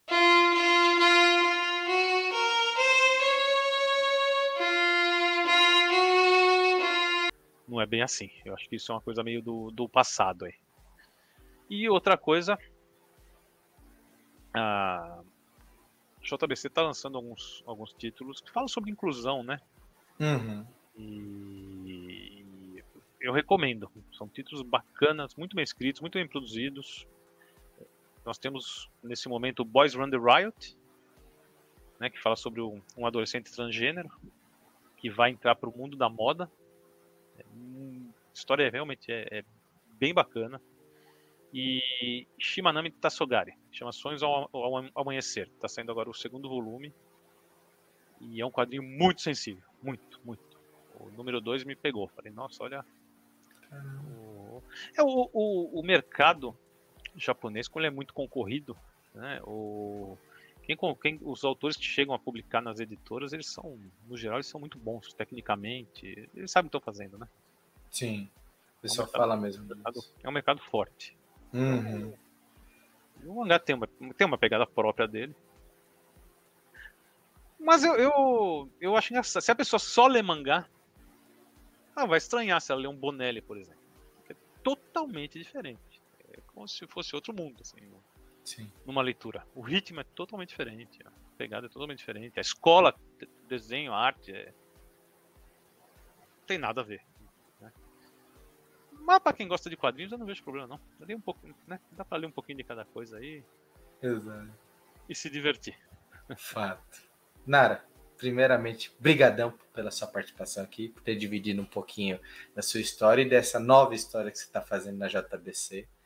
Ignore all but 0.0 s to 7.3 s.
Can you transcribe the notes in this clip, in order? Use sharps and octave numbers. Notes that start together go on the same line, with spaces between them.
F4
F4
F4
F4
F#4
A#4
C5
C#5
F4
F4
F#4
F4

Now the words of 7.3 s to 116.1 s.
não é bem assim. Eu acho que isso é uma coisa meio do, do passado aí. E outra coisa, a JBC está lançando alguns, alguns títulos que falam sobre inclusão, né? Uhum. E eu recomendo. São títulos bacanas, muito bem escritos, muito bem produzidos. Nós temos nesse momento Boys Run the Riot, né, que fala sobre um, um adolescente transgênero que vai entrar para o mundo da moda. É, a história realmente é, é, bem bacana. E Shimanami Tassogari, chama Sonhos ao, ao Amanhecer. Está saindo agora o segundo volume. E é um quadrinho muito sensível. Muito, muito. O número 2 me pegou. Falei, nossa, olha. É o, o, o mercado japonês, como ele é muito concorrido, né? O, quem, quem, os autores que chegam a publicar nas editoras, eles são, no geral, eles são muito bons tecnicamente. Eles sabem o que estão fazendo, né? Sim. O pessoal é um mercado, fala mesmo. É um mercado forte. Uhum. O mangá tem uma, tem uma pegada própria dele. Mas eu, eu, eu acho engraçado. Se a pessoa só lê mangá, ela vai estranhar se ela lê um Bonelli, por exemplo. É totalmente diferente. É como se fosse outro mundo, assim, Sim. numa leitura. O ritmo é totalmente diferente, a pegada é totalmente diferente. A escola, desenho, arte, é... não tem nada a ver. Né? Mas para quem gosta de quadrinhos, eu não vejo problema, não. um pouco, né? Dá para ler um pouquinho de cada coisa aí. Exato. E se divertir. Fato. Nara, primeiramente, brigadão pela sua participação aqui, por ter dividido um pouquinho da sua história e dessa nova história que você está fazendo na JBC.